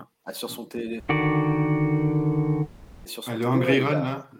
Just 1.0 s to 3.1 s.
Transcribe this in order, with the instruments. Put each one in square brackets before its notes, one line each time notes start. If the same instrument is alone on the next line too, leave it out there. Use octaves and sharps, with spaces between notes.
[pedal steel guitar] D3 D#3 F#4 D5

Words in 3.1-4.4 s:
Sur son ah, le Angry Run, là.